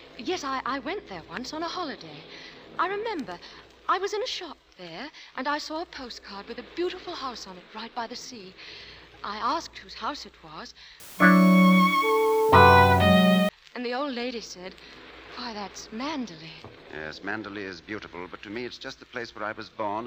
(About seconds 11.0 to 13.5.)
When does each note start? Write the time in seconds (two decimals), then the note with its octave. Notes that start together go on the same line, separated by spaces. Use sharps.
11.20 F#3 D4 E4 C#6 E6
12.03 A4
12.52 F#2 C3 B4 E5 F#5
13.00 F#3 G#3 D#5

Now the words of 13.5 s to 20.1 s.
and the old lady said, Why, that's Manderley. Yes, Manderley is beautiful, but to me it's just the place where I was born